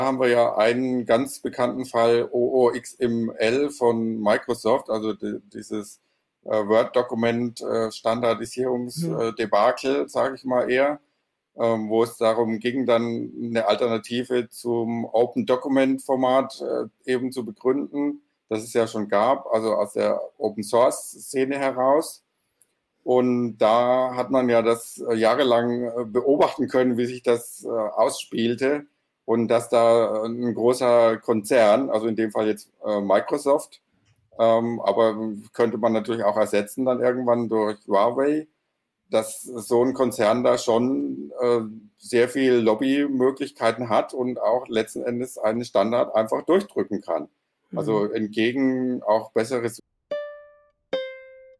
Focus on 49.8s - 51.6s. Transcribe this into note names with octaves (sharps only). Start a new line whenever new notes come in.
D5
C5